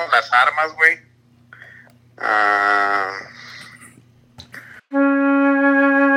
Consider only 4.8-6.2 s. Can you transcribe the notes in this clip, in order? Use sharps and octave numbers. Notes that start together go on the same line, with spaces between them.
C#4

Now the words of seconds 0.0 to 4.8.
Las armas, güey. Ah,